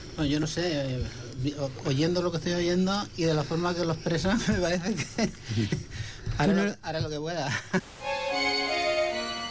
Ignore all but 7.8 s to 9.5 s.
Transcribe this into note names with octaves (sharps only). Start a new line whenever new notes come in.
C5 C#5 G#5 A5
C#4 G#4 F#5 C6 C#7
F4 D#5 F5 C#7
A#3 F#6 B6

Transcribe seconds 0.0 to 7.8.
Bueno, yo no sé, eh, oyendo lo que estoy oyendo y de la forma que lo expresan, me parece que haré, lo, que pueda.